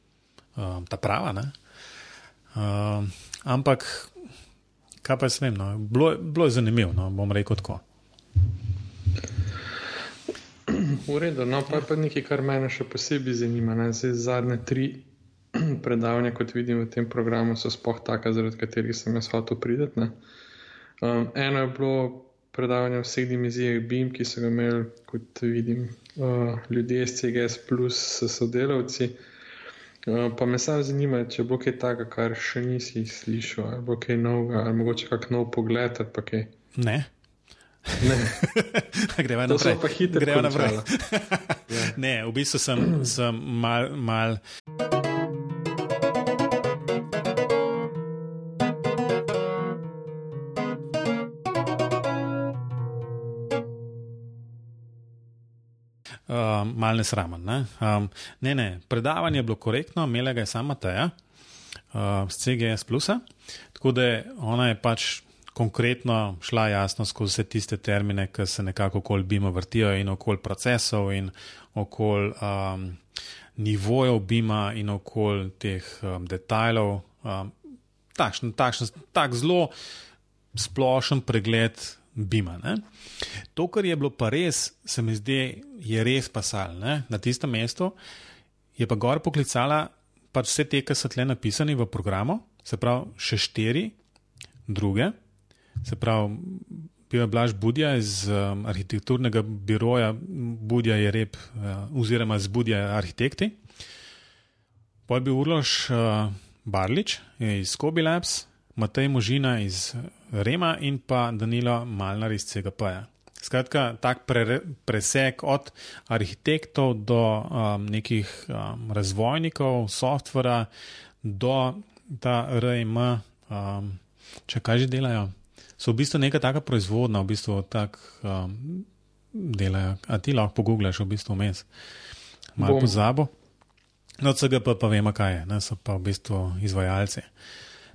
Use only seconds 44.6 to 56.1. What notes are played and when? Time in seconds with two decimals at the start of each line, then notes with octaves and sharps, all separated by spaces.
44.67 D#3
44.79 B3 D#4
44.92 C#3 D#4 F#4
45.04 E4 G#4
45.16 D#3
45.33 D#3
45.49 E3
45.66 D#3 E4 G#4
45.78 D#4 F#4
45.90 C#4 E4
46.02 C#4 E4
46.15 B3 D#4
46.27 B3 D#4
46.39 C#4 E4
46.51 B3 D#4
46.64 C#3 G#3 B3
46.73 D#3
46.80 C#3
46.88 F#3 A#3
46.96 D#3
47.12 D#3 E3 G#3
47.25 F#3 A#3
47.37 B3 D#4
47.50 A#3 C#4
47.73 E3
47.83 D#3
47.95 E3
48.60 D#3 G#3 B3
48.84 D#3 G#3 B3
48.98 B3
49.09 F#3 A#3
49.28 G#3
49.34 F#3 A#3
49.58 E3
49.83 D#3
50.07 D#3
50.32 C#3
50.56 D#3 G#3 B3
50.94 D#4
51.05 A#3 C#4
51.46 F#4
51.55 B2 C#4 E4
51.67 D#4 F#4
51.79 D#4 F#4
51.91 D#4 F#4
52.04 C#4 E4
52.53 B2
52.70 B2
52.77 A#2
53.01 A#2
53.51 A#3 C#4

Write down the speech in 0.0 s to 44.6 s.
um, ta prava. Um, ampak, kaj pa jaz vem, no, bilo, bilo je zanimivo, no, bom rekel tako. V redu, no pa je pa nekaj, kar mene še posebej zanima. Zdaj, zadnje tri predavanja, kot vidim v tem programu, so spoh taka, zaradi katerih sem jaz hotel priti. Um, eno je bilo predavanje o vseh dimenzijah BIM, ki so ga imeli, kot vidim, uh, ljudje iz CGS, plus sodelavci. Uh, pa me samo zanima, če bo kaj takega, kar še nisi slišal, ali bo kaj novega, ali mogoče kak nov pogled. Ne. Ne. Gremo naprej. Pa gremo naprej. ja. Ne, v bistvu sem, sem mal, mal,